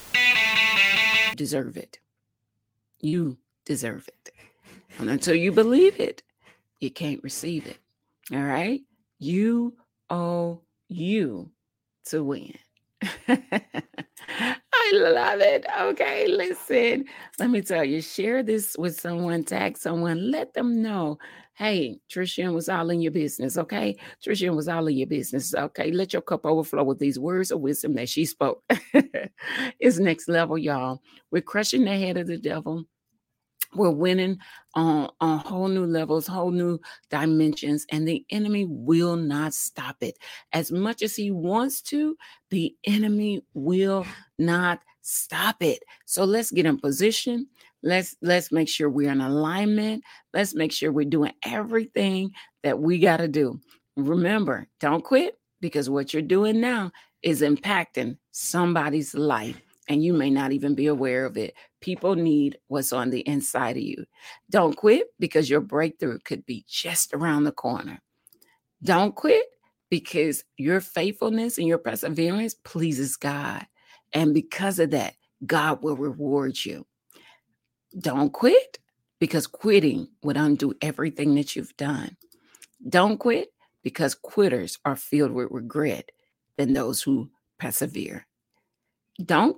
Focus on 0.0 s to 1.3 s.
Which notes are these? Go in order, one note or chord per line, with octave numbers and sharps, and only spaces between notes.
B3
A3
A3
G3
A3
A3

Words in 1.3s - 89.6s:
deserve it. You deserve it. And until you believe it, you can't receive it. All right? You owe you to win. I love it. Okay, listen. Let me tell you, share this with someone, tag someone, let them know. Hey, Trish M was all in your business. Okay. Trish M was all in your business. Okay. Let your cup overflow with these words of wisdom that she spoke. it's next level, y'all. We're crushing the head of the devil we're winning on, on whole new levels, whole new dimensions, and the enemy will not stop it. As much as he wants to, the enemy will not stop it. So let's get in position. Let's let's make sure we're in alignment. Let's make sure we're doing everything that we got to do. Remember, don't quit because what you're doing now is impacting somebody's life and you may not even be aware of it. People need what's on the inside of you. Don't quit because your breakthrough could be just around the corner. Don't quit because your faithfulness and your perseverance pleases God. And because of that, God will reward you. Don't quit because quitting would undo everything that you've done. Don't quit because quitters are filled with regret than those who persevere. Don't